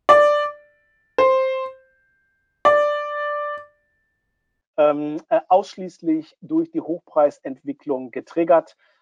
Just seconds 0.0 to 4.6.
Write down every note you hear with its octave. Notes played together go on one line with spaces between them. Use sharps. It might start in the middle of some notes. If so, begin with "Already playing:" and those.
D5
C5
D5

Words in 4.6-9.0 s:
ähm, äh, ausschließlich durch die Hochpreisentwicklung getriggert.